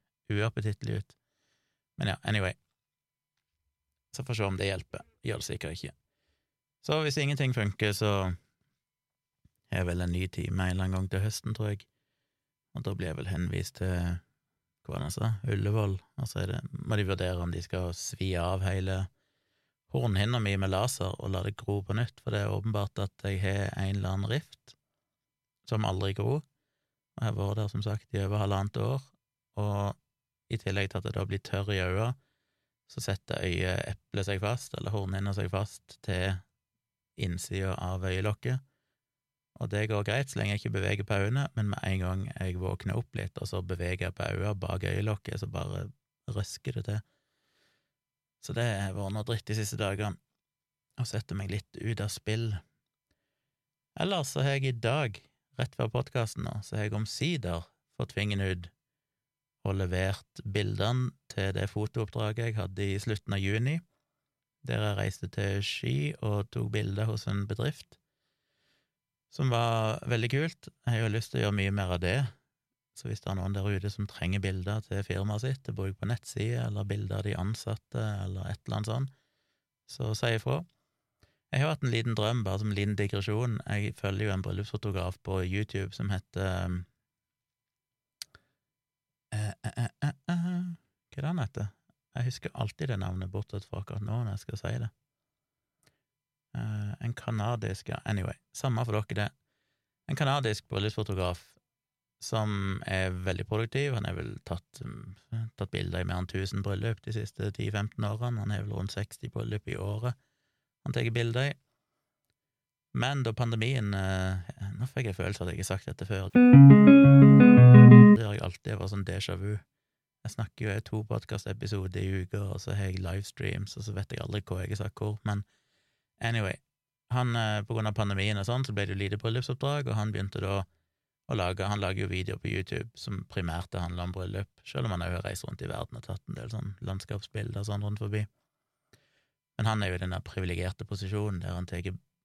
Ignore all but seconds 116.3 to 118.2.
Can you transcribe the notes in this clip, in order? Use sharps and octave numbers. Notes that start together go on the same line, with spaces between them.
B3
C#3
G#3
C#4
C#3
G#3
B3
B2
G#3
G#3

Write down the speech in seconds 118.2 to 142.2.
det har jeg alltid, vært sånn déjà vu. Jeg snakker jo i to podkastepisoder i uka, og så har jeg livestreams, og så vet jeg aldri hva jeg har sagt hvor, men anyway. Han, eh, på grunn av pandemien og sånn, så ble det jo lite bryllupsoppdrag, og han begynte da å lage Han lager jo videoer på YouTube som primært det handler om bryllup, selv om han har har reist rundt i verden og tatt en del sånn landskapsbilder og sånn rundt forbi. Men han er jo i den der privilegerte posisjonen der han tar